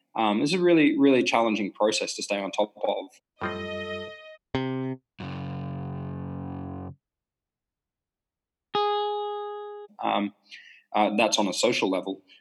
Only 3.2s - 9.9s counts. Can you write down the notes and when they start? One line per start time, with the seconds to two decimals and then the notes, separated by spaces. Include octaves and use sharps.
3.42 F#2 A2 F3 G3 C4 F4 A4 D#5
4.55 C3
5.20 F#2 C#3
8.75 G#4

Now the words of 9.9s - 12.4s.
Um, uh, that's on a social level.